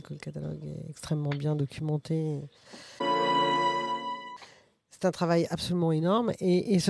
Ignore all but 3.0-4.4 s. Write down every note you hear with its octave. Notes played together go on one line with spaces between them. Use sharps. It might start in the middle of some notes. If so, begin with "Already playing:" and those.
Already playing: D3 F3 A#3 C#4 B5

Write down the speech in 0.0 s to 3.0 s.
que le catalogue est extrêmement bien documenté.